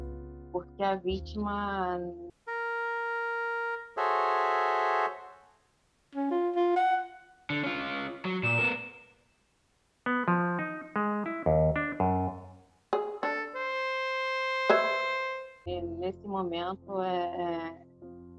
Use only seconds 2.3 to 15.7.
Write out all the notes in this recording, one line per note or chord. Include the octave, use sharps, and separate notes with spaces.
A#4
F#4 G#4 A4 C5 C#5 E5
C#4
F4
F4
F#5
D3
C#4 F4
F#3
A#2 E7
B3 A#4
B3
F3
D#4
G#3
E4
D#2
D4
F#2
G#4
D4 A4
C5
B4 C#5 E5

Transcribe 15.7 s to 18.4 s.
nesse momento, é,